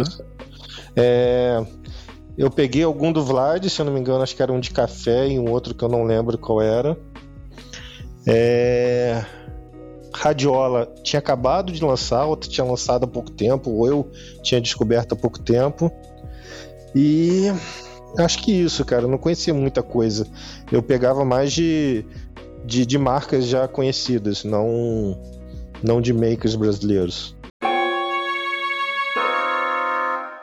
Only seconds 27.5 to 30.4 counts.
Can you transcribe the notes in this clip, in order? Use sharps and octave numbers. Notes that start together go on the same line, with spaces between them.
F4 C5 C#5 G5
C4 D#4 F4 B4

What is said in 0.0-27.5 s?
Isso. É, eu peguei algum do Vlad, se eu não me engano, acho que era um de café e um outro que eu não lembro qual era. É, Radiola tinha acabado de lançar, outra tinha lançado há pouco tempo, ou eu tinha descoberto há pouco tempo. E acho que isso, cara, eu não conhecia muita coisa. Eu pegava mais de, de, de marcas já conhecidas, não, não de makers brasileiros.